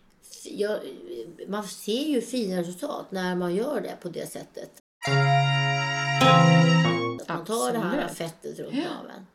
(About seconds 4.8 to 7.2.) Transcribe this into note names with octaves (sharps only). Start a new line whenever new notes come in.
C#3 E4 F5 A#5 D7
E3 C4 G#5
A#2 C#6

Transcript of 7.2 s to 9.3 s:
Att man tar det här fettet runt naveln.